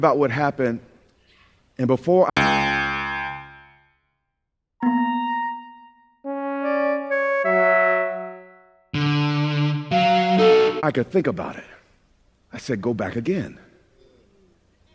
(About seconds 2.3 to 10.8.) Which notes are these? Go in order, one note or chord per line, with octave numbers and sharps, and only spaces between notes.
C#2
A#3 B3 A#5
C#4
D5
C#5
F#3 E5
D3
F#3 F5
D#4 F#4 A4